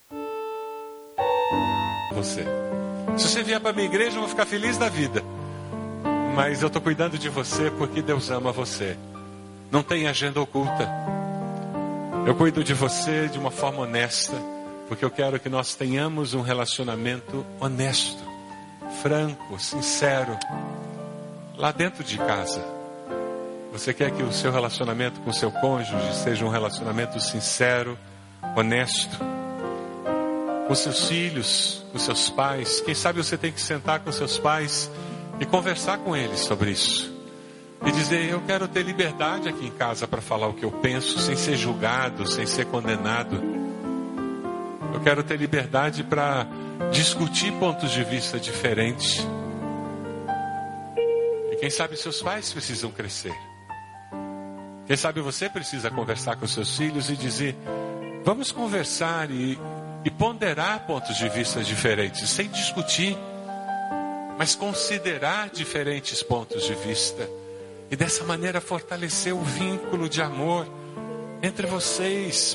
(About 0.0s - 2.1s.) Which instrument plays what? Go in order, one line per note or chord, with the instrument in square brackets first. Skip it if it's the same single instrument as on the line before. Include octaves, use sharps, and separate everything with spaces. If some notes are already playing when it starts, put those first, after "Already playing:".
[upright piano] D4 [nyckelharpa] A4
[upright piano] B4 C#5 G5 [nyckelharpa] A5 A#5
[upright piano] E2 G2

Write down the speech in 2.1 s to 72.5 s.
você. Se você vier para a minha igreja, eu vou ficar feliz da vida. Mas eu estou cuidando de você porque Deus ama você. Não tem agenda oculta. Eu cuido de você de uma forma honesta, porque eu quero que nós tenhamos um relacionamento honesto, franco, sincero, lá dentro de casa. Você quer que o seu relacionamento com o seu cônjuge seja um relacionamento sincero, honesto, com seus filhos, com seus pais. Quem sabe você tem que sentar com seus pais e conversar com eles sobre isso. E dizer: Eu quero ter liberdade aqui em casa para falar o que eu penso, sem ser julgado, sem ser condenado. Eu quero ter liberdade para discutir pontos de vista diferentes. E quem sabe seus pais precisam crescer. Quem sabe você precisa conversar com seus filhos e dizer: Vamos conversar e, e ponderar pontos de vista diferentes, sem discutir mas considerar diferentes pontos de vista e dessa maneira fortalecer o vínculo de amor entre vocês,